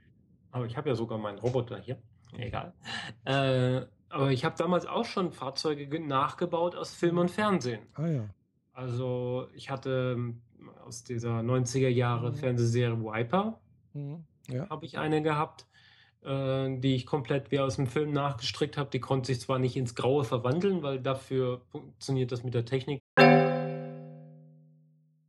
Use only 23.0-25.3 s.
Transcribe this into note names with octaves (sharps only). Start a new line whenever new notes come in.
D#3 B3 G4 C#5 F5 F#5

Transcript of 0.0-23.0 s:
Aber ich habe ja sogar meinen Roboter hier. Egal. Äh, aber ich habe damals auch schon Fahrzeuge nachgebaut aus Film und Fernsehen. Ah ja. Also ich hatte ähm, aus dieser 90er Jahre Mhm. Fernsehserie Viper, Mhm. Ja. habe ich eine gehabt, äh, die ich komplett wie aus dem Film nachgestrickt habe. Die konnte sich zwar nicht ins Graue verwandeln, weil dafür funktioniert das mit der Technik